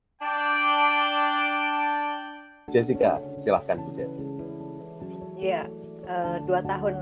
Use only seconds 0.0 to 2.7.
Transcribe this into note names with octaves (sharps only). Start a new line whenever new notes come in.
D4 D5 G5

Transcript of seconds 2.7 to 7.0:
Jessica, silahkan Bu Jessica. Iya, uh, dua tahun